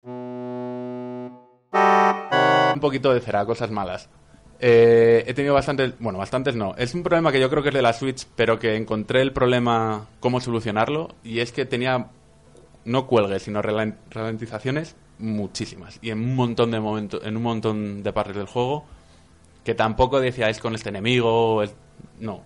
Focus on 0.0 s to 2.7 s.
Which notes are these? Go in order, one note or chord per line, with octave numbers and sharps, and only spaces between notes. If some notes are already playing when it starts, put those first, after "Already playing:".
B2
G3 F#4 G4 A4 D#5
C3 D#3 C#5 F#5 B5